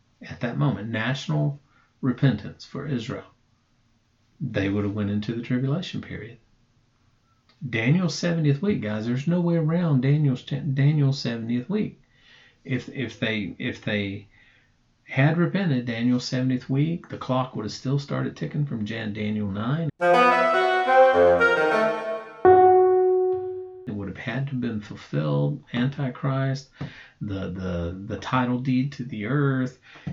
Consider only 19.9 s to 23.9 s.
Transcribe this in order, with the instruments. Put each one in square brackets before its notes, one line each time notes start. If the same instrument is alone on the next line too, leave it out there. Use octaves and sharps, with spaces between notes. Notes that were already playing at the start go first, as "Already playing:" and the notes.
[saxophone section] F3
B3
E5
F#4
C4
F2
A#4
D#3
A3
[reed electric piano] F#4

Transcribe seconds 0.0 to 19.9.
at that moment, national repentance for Israel, they would have went into the tribulation period. Daniel's 70th week, guys, there's no way around Daniel's Daniel's 70th week. If if they if they had repented Daniel's 70th week, the clock would have still started ticking from Jan Daniel 9.